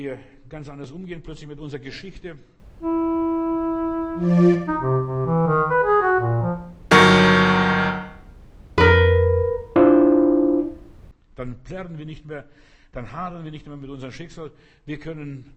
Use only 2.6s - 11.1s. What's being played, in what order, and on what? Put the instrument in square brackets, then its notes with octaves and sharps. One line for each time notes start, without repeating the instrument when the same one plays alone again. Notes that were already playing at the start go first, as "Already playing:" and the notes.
[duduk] E4
[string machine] F3 D5
[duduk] D#4
C3
C3
E3
D#3
B4
G#4
F#4
A#2
F3
[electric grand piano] G1 D#3 F#3 A#4 C#6
[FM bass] F2 [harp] A#4 B4
[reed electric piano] D4 E4 F4 C5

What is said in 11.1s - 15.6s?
Dann plärren wir nicht mehr, dann hadern wir nicht mehr mit unserem Schicksal. Wir können